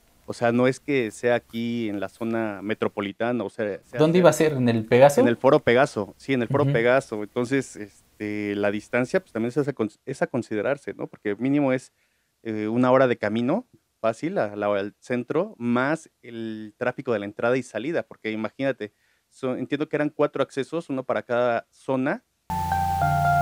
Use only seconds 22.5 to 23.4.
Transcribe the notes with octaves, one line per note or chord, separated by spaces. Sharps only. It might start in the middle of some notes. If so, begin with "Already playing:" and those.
Already playing: F2 D3 F3 G5 A5
F2 G5
D3 F5
F5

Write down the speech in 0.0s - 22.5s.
O sea, no es que sea aquí en la zona metropolitana, o sea... ¿Dónde iba a ser? ¿En el Pegaso? En el Foro Pegaso, sí, en el Foro Pegaso. Entonces, este, la distancia pues también es a, considerarse, ¿no? Porque mínimo es eh, una hora de camino fácil al centro, más el tráfico de la entrada y salida, porque imagínate, entiendo que eran cuatro accesos, uno para cada zona,